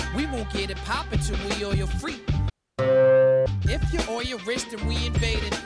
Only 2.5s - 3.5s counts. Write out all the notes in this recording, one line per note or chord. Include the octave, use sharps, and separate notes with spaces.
C3